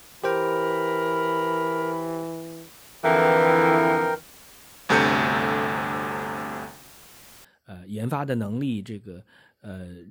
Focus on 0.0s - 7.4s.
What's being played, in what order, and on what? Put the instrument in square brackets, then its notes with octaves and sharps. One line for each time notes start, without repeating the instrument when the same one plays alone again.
[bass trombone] E3 [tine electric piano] G4 C5 G5 [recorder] A#4 [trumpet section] B5
[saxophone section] F2 D3 E3 [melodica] A#4 G5
[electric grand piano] G1 D2 C3 A4 G6 C#7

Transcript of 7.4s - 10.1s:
呃研发的能力，这个。呃